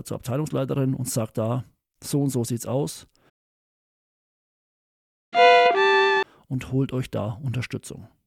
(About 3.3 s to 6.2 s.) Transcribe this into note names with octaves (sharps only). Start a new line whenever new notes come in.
B4 F5
G4 A5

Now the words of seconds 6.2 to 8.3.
und holt euch da Unterstützung.